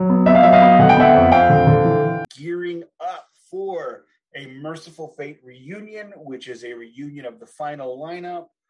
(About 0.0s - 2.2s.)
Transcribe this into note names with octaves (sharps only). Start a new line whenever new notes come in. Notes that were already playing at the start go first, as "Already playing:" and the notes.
Already playing: F#3
B3
B3 E5
F5
F#3 E5
D#5 F5
B3
D3 F#5
G5
B3 E5 F#5
F2
F2 F5 G5
D3
D3
E3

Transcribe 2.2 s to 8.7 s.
gearing up for a Mercyful Fate reunion, which is a reunion of the final lineup,